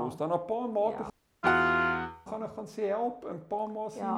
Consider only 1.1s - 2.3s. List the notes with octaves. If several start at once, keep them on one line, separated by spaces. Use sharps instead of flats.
E2 F4 F#4 F#5